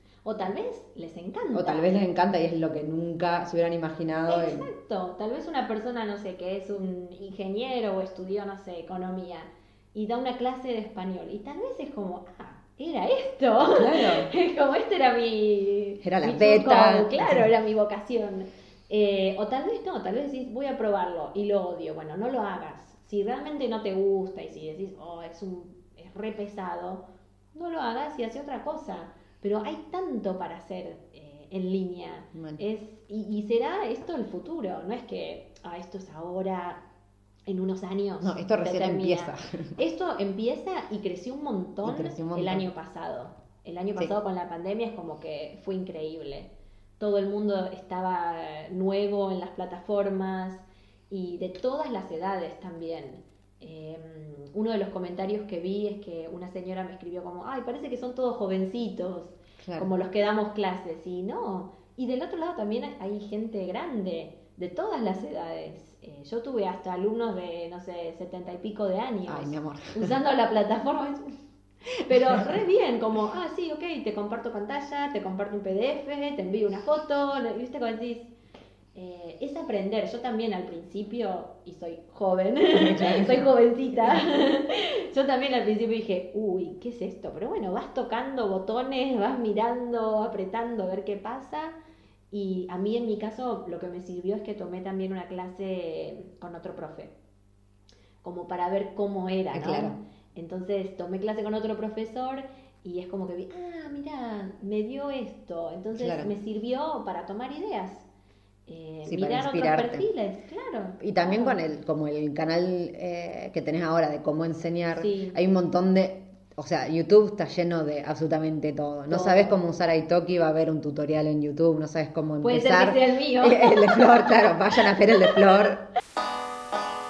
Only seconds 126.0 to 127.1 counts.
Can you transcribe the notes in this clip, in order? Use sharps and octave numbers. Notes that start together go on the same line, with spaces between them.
G#3 B3 D4
G#3 B3 D4